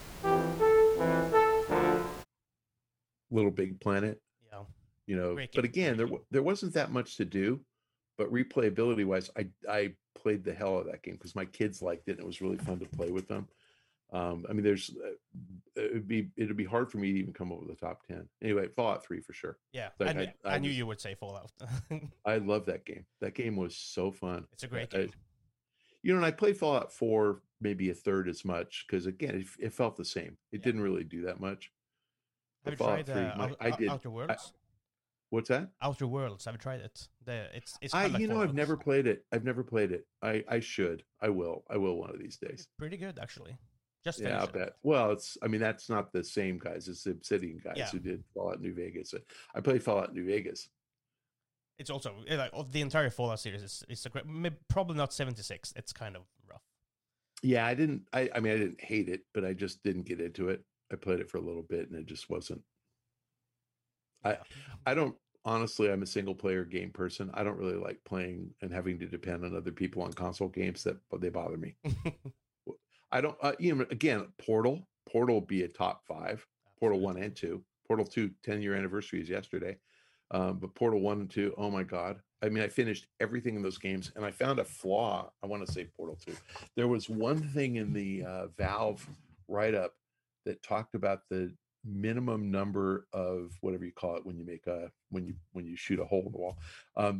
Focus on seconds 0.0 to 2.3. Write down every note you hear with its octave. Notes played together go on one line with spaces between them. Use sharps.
F2 E3 G4
A4
F2 E3
A4
D2 D3 F3 A#4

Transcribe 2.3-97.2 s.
Little Big Planet yeah. you know Great but again there there wasn't that much to do but replayability wise i i played the hell out of that game because my kids liked it and it was really fun to play with them um i mean there's uh, it'd be it'd be hard for me to even come up with a top 10 anyway fallout 3 for sure Yeah. Like, I, knew, I- I I knew was- you would say Fallout. i love that game that game was so fun it's a great game. you know and i played fallout 4 maybe a third as much because again it, it felt the same it Yeah. didn't really do that much Have you tried uh, my- I did- Outer Worlds? what's that Outer Worlds. Have you tried it? The it's it's. I, like you know, I've never played it. I've never played it. I, I should. I will. I will one of these days. It's pretty good actually. Just Yeah, I it. bet. Well, it's. I mean, that's not the same guys. It's the Obsidian guys Yeah. who did Fallout New Vegas. I played Fallout New Vegas. It's also eh, like of the entire Fallout series is is a great. Probably not seventy six. It's kind of rough. Yeah, I didn't. I, I mean, I didn't hate it, but I just didn't get into it. I played it for a little bit, and it just wasn't. I- I don't. Honestly, I'm a single player game person. I don't really like playing and having to depend on other people on console games. That but they bother me. I don't. Uh, you know, again, Portal. Portal be a top five. Portal 1 and 2. Portal 2, 10 year anniversary is yesterday. Um, but Portal 1 and 2, oh my God. I mean, I finished everything in those games and I found a flaw. I want to say Portal 2. There was one thing in the uh, Valve write up that talked about the minimum number of whatever you call it when you make a when you when you shoot a hole in the wall um,